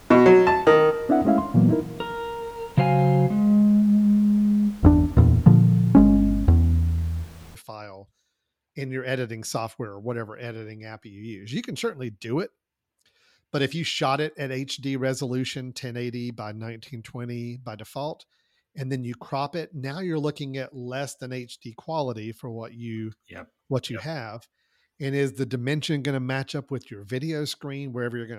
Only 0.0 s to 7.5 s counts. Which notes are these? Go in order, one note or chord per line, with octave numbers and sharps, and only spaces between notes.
B2
F#3
A5
D#3
C4 D4 E4 E5 F#5
G#3 A3 C#4 E4 E5 F5
C6
A#2 E3 F#3 A#3 B3
D#4 E4 A#4
A#4
C#3 F#3 C5 F5 G#5
G#3
G1 E2 D4
D1 A1 E2 A#2
A#2 D3 F3
G1 G#3 C#4
E2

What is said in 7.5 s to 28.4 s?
file in your editing software or whatever editing app you use. You can certainly do it, but if you shot it at HD resolution 1080 by 1920 by default, and then you crop it, now you're looking at less than HD quality for what you Yep. what you Yep. have. And is the dimension going to match up with your video screen wherever you're going